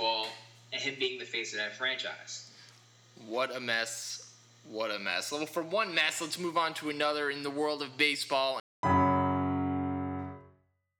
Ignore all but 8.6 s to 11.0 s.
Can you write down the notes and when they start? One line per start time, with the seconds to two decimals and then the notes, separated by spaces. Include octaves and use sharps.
8.83 F#2 C#3 F#3 B5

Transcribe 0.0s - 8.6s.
Ball, and him being the face of that franchise. What a mess. What a mess. Well, from one mess, let's move on to another in the world of baseball.